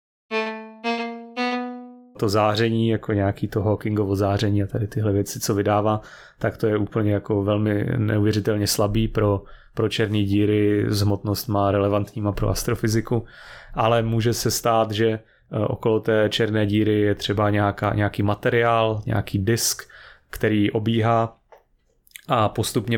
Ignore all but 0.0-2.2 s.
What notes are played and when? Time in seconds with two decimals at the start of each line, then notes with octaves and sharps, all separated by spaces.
0.31 A3
0.84 A#3
1.36 B3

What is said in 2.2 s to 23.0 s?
to záření, jako nějaký to Hawkingovo záření a tady tyhle věci, co vydává, tak to je úplně jako velmi neuvěřitelně slabý pro, pro černé díry, s má relevantníma pro astrofyziku, ale může se stát, že eh, okolo té černé díry je třeba nějaká, nějaký materiál, nějaký disk, který obíhá a postupně